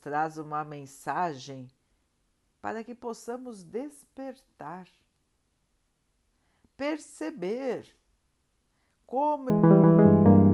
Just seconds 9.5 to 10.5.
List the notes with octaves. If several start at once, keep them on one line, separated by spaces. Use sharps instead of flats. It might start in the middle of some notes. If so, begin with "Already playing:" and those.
Already playing: E3 G#3
E3
G3
E3
G#3
G2
G2 A#3